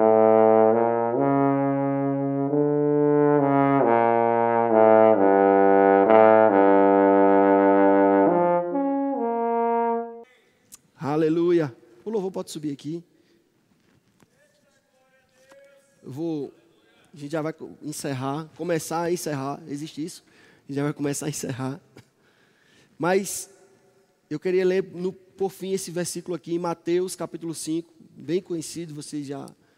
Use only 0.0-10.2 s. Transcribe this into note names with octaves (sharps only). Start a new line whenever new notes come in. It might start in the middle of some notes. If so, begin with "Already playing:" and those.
Already playing: A2
A#2
C#3
D3
C#3
A#2
A2
G2
A2
G2
F3
C#4
A#3